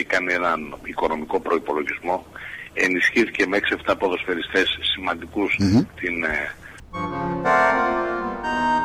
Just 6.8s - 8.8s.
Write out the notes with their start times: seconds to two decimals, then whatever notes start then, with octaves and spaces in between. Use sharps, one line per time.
6.94 G2 F3 C#6
7.10 C#3 F3
7.45 A3 C4 A#4 C5 D5 F#5
7.76 A#3 F4
8.20 G3 B3
8.43 E2 D#4 A#5 G6